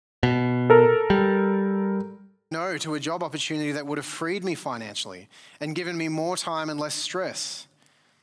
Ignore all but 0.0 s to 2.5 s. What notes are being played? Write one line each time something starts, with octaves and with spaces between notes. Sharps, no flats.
B2
A4 A#4
G3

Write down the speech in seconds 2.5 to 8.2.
no to a job opportunity that would have freed me financially and given me more time and less stress.